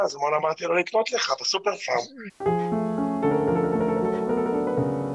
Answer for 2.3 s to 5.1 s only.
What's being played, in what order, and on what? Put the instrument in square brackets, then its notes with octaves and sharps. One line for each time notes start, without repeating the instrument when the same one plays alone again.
[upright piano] G4
[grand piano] F3 [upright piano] G#4
[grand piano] A3
C#4
[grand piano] D3 [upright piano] A4
[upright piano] A#4
A4
[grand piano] F3 [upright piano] A#4
[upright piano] A4
A#4
[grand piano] A3 [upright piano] A4
[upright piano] A#4
A4
A#4
[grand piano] F#3 [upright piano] A4
[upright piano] A#4
A4
[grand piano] B3 [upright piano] A#4
[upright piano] A4
A#4
[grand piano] D4 [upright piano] A4
[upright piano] B4
[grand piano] C#3 [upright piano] A#4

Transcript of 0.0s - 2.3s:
אז אמרנו, אמרתי לו לקנות לך בסופר פארם.